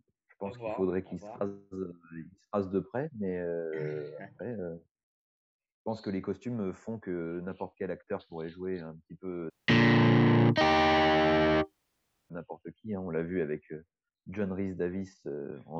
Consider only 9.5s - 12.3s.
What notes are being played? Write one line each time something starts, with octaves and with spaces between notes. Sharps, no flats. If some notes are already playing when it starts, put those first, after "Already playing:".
A#2 D3
D#4 G4